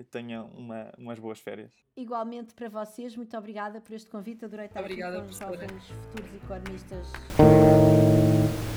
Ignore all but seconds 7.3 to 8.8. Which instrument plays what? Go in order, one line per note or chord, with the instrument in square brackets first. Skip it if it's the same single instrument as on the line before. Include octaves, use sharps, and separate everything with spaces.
[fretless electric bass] A2 D#3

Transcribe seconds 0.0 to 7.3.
tenha uma, umas boas férias. Igualmente para vocês, muito obrigada por este convite. Adorei estar Obrigada, aqui com os jovens futuros economistas